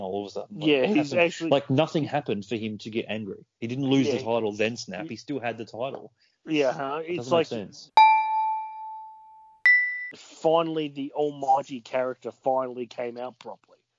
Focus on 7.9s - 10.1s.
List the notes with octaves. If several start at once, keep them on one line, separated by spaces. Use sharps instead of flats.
A5
B6